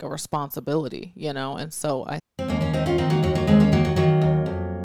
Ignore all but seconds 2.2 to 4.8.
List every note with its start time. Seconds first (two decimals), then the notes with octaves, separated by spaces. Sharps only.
2.39 C4
2.48 D#2 A#3 C#4
2.61 A#3 C#4
2.73 D#3 C4 D#4
2.86 C#4 F4
2.98 D#3 C4 D#4
3.10 F#3 A#3
3.23 D#2 F#3
3.35 F#3 A#3
3.47 D#2 G#3 C4
3.60 A#3 C#4
3.72 D#3 F#3 A#3
3.85 F#3
3.96 D#3 F#3 A#3
4.22 D#2
4.46 F2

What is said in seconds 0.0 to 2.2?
a responsibility you know? And so i